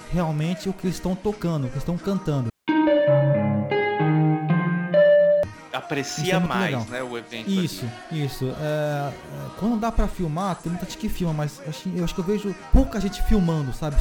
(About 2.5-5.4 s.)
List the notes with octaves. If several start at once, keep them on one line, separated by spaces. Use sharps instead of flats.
D#4
D5
C#3
G#2
G#4
D#3
F3
D5